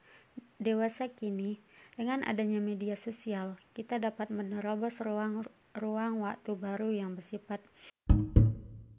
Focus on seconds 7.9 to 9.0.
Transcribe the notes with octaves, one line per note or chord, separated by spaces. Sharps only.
G#2
A2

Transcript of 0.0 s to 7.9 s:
dewasa kini dengan adanya media sosial kita dapat menerobos ruang ruang waktu baru yang bersifat